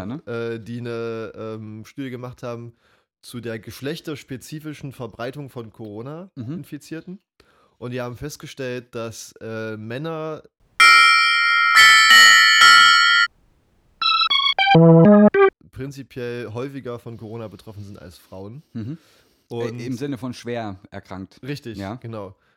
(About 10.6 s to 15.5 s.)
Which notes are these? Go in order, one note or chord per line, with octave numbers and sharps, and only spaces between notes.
E6 F6 A#6 C7 D7
E6 A6 B6 C#7 G7
E6 A#6 F#7
E6 F6 A#6 B6
E6
C#6
G5
E3
G#3
G4